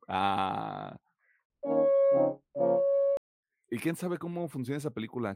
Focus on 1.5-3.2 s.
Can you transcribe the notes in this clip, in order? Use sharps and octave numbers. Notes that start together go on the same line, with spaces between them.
D#3 A#3 C#4 C#5
C#3 F3 C4 D#4
C#3 F3 A#3 C#5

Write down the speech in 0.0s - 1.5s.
Ah,